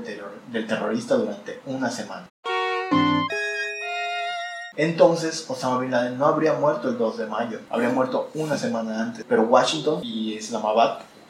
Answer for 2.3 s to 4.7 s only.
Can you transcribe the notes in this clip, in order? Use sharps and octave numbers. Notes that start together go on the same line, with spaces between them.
F#4 A#4 C#6
G#2 E3 C4 D4 C6
G#4 E5 G#6 A#6 D#7
F5